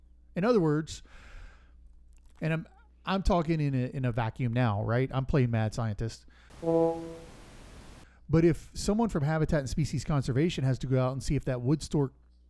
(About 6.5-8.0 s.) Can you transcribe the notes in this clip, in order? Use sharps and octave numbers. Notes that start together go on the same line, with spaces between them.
E3